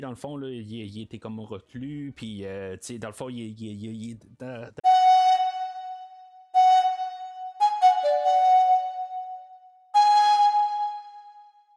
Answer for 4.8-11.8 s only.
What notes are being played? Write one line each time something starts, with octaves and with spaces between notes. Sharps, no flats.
F#5
F#5
G#5
F#5
D5
F#5
G#5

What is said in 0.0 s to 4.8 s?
Dans le fond, là, il, était comme reclus, puis dans le fond, il, il est